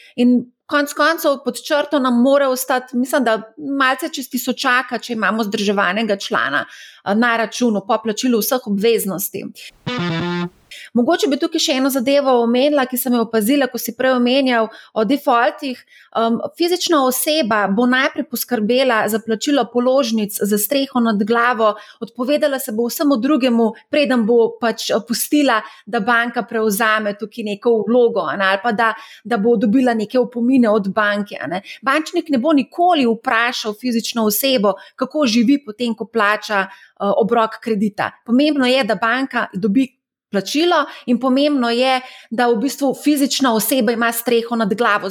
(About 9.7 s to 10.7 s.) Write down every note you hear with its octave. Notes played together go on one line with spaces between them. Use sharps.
B3
F3
E3
F3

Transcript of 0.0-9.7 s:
In konec koncev pod črto nam mora ostati, mislim, da malce čez tisočaka, če imamo zdrževanega člana eh, na računu po plačilu vseh obveznosti.